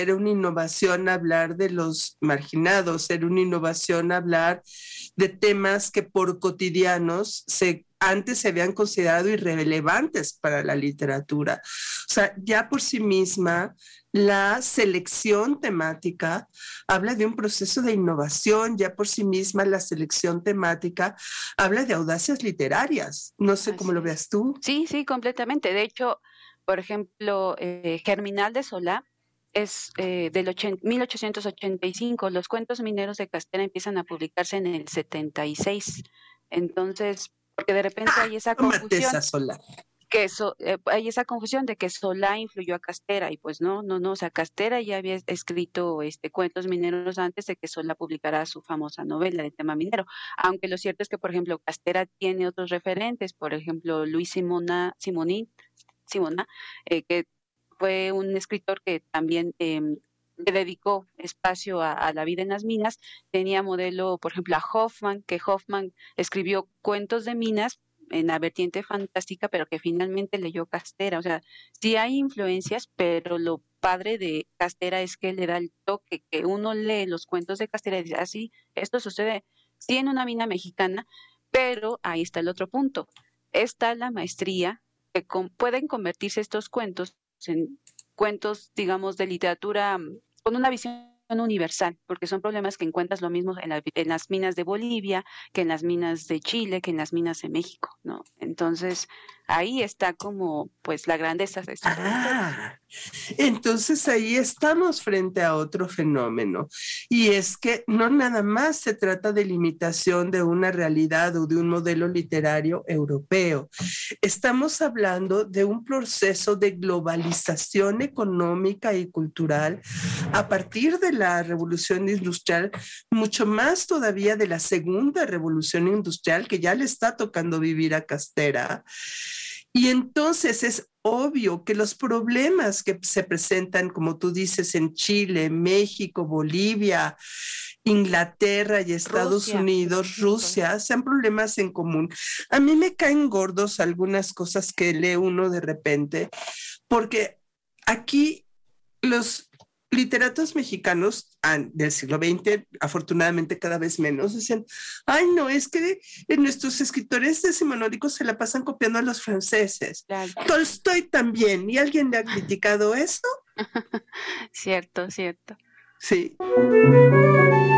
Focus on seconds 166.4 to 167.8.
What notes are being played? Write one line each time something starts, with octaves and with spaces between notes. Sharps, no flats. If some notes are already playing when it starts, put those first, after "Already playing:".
Already playing: F#4
B4
B3
A4
C#3
B4
G3 C#5
D5
F#4 C#5
A5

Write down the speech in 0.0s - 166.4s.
era una innovación hablar de los marginados, era una innovación hablar de temas que por cotidianos se antes se habían considerado irrelevantes para la literatura. O sea, ya por sí misma, la selección temática habla de un proceso de innovación, ya por sí misma la selección temática habla de audacias literarias. No sé cómo lo veas tú. Sí, sí, completamente. De hecho, por ejemplo, eh, Germinal de Solá es eh, del ochen- 1885. Los cuentos mineros de Castera empiezan a publicarse en el 76. Entonces, porque de repente hay esa confusión esa que so- eh, hay esa confusión de que Solá influyó a Castera y pues no, no, no, o sea, Castera ya había escrito este cuentos mineros antes de que Solá publicara su famosa novela de tema minero, aunque lo cierto es que por ejemplo Castera tiene otros referentes, por ejemplo Luis Simona, Simonín, Simona, eh, que fue un escritor que también eh, le dedicó espacio a, la vida en las minas, tenía modelo, por ejemplo, a Hoffman, que Hoffman escribió cuentos de minas en la vertiente fantástica, pero que finalmente leyó Castera. O sea, sí hay influencias, pero lo padre de Castera es que le da el toque, que uno lee los cuentos de Castera y dice, así, esto sucede sí en una mina mexicana, pero ahí está el otro punto. Está la maestría, que con- pueden convertirse estos cuentos en cuentos, digamos, de literatura mm, con una visión universal, porque son problemas que encuentras lo mismo en, en las minas de Bolivia, que en las minas de Chile, que en las minas de México, ¿no? Entonces, ahí está como, pues, la grandeza de Ah, entonces ahí estamos frente a otro fenómeno. Y es que no nada más se trata de limitación de una realidad o de un modelo literario europeo. Estamos hablando de un proceso de globalización económica y cultural a partir de la revolución industrial, mucho más todavía de la segunda revolución industrial que ya le está tocando vivir a Castera. Y entonces es obvio que los problemas que se presentan, como tú dices, en Chile, México, Bolivia, Inglaterra y Estados Rusia. Unidos, Rusia, sean problemas en común. A mí me caen gordos algunas cosas que lee uno de repente, porque aquí los literatos mexicanos ah, del siglo XX, afortunadamente cada vez menos, dicen, ay no, es que nuestros escritores decimonónicos se la pasan copiando a los franceses. Claro, Tolstoy también, ¿y alguien le ha criticado eso? cierto, cierto. Sí,